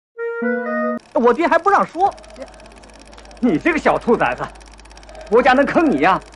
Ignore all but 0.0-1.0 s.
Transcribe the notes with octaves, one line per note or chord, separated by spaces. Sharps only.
A#4
A#3 B4
D#5
B4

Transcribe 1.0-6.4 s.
我爹还不让说。你这个小兔崽子，国家能坑你呀？